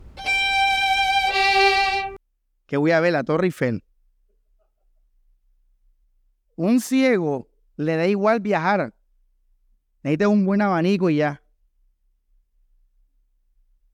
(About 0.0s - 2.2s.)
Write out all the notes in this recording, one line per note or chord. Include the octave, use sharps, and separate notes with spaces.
G5
G4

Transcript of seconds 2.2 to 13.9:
Que voy a ver la Torre Eiffel. Un ciego le da igual viajar. Necesita un buen abanico y ya.